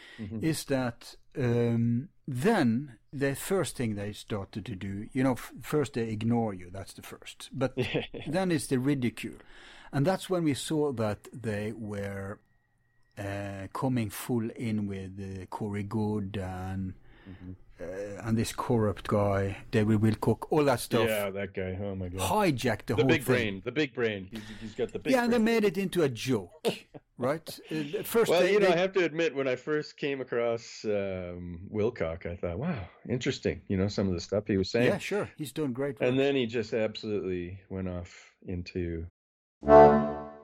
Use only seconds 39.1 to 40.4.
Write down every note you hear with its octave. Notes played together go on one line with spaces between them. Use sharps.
D2 D3 A3